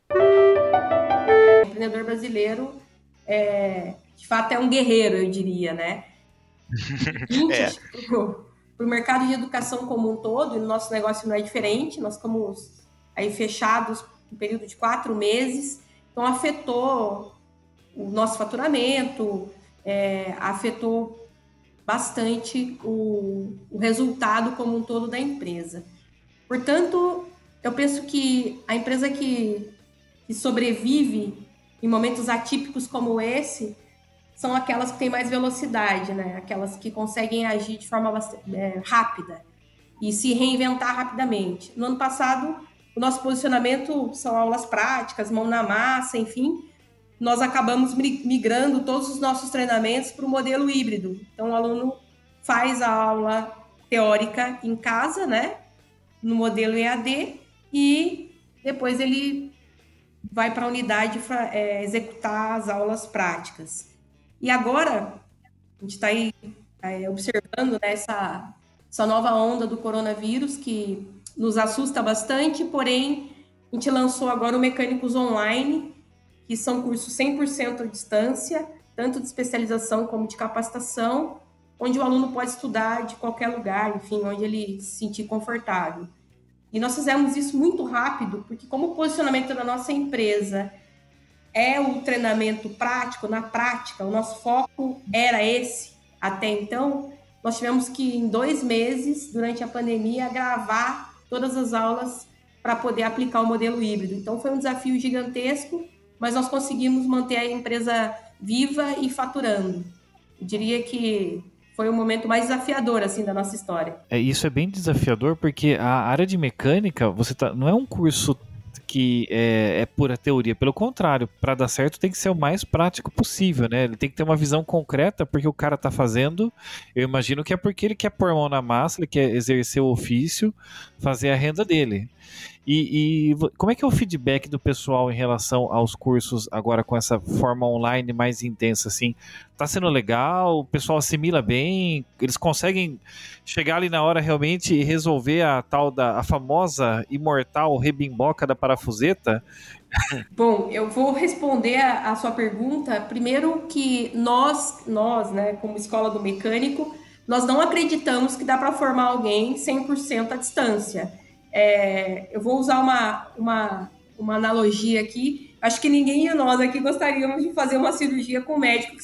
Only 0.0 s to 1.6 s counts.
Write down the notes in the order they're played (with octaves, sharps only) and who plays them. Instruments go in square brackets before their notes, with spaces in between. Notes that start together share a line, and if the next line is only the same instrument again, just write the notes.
[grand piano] D5
[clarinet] F#4
[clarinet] G4 [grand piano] E5
[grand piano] E5
D5
F#5
E5
G5
[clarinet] A4 [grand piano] G5
[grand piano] E5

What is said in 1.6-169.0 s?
Empreendedor brasileiro, é, de fato, é um guerreiro, eu diria, né? 20, é. para o mercado de educação como um todo, e no nosso negócio não é diferente, nós ficamos aí fechados um período de quatro meses, então afetou o nosso faturamento, é, afetou bastante o, o resultado como um todo da empresa. Portanto, eu penso que a empresa que, que sobrevive em momentos atípicos como esse são aquelas que têm mais velocidade, né? Aquelas que conseguem agir de forma é, rápida e se reinventar rapidamente. No ano passado, o nosso posicionamento são aulas práticas, mão na massa, enfim. Nós acabamos migrando todos os nossos treinamentos para o modelo híbrido. Então, o aluno faz a aula teórica em casa, né? no modelo EAD e depois ele vai para a unidade é, executar as aulas práticas. E agora, a gente está aí é, observando né, essa, essa nova onda do coronavírus que nos assusta bastante, porém, a gente lançou agora o Mecânicos Online, que são cursos 100% à distância, tanto de especialização como de capacitação, onde o aluno pode estudar de qualquer lugar, enfim, onde ele se sentir confortável. E nós fizemos isso muito rápido, porque como o posicionamento da nossa empresa é o treinamento prático, na prática, o nosso foco era esse até então, nós tivemos que, em dois meses, durante a pandemia, gravar todas as aulas para poder aplicar o modelo híbrido. Então, foi um desafio gigantesco, mas nós conseguimos manter a empresa viva e faturando. Eu diria que foi o momento mais desafiador assim da nossa história. É, isso é bem desafiador porque a área de mecânica, você tá, não é um curso que é, é, pura teoria. Pelo contrário, para dar certo tem que ser o mais prático possível, né? Ele tem que ter uma visão concreta porque o cara tá fazendo. Eu imagino que é porque ele quer pôr a mão na massa, ele quer exercer o ofício, fazer a renda dele. E, e, como é que é o feedback do pessoal em relação aos cursos agora com essa forma online mais intensa assim? Tá sendo legal? O pessoal assimila bem? Eles conseguem chegar ali na hora realmente e resolver a tal da a famosa imortal rebimboca da parafuseta? Bom, eu vou responder a, a sua pergunta. Primeiro que nós, nós, né, como escola do mecânico, nós não acreditamos que dá para formar alguém 100% à distância é, eu vou usar uma, uma, uma analogia aqui. Acho que ninguém de nós aqui gostaríamos de fazer uma cirurgia com um médico que